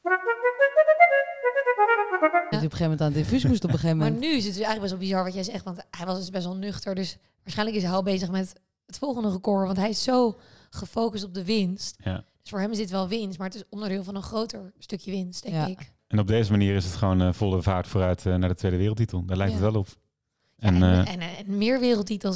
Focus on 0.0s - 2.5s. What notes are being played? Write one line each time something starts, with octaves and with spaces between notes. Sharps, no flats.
F4
F#4
A#4
B4
C#5
D#5
D#5
F5
C#5
B4
C#5
B4
G#4
A#4
G#4
F#4
D#4
F4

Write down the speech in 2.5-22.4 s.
dat hij op een gegeven moment aan het infuus moest op een gegeven Maar moment. nu is het dus eigenlijk best wel bizar wat jij zegt. Want hij was dus best wel nuchter. Dus waarschijnlijk is hij al bezig met het volgende record. Want hij is zo gefocust op de winst. ja. Dus voor hem is dit wel winst, maar het is onderdeel van een groter stukje winst, denk Ja. ik. En op deze manier is het gewoon eh, volle vaart vooruit eh, naar de tweede wereldtitel. Daar lijkt Ja. het wel op. Ja, En, en, eh, en, en meer wereldtitels.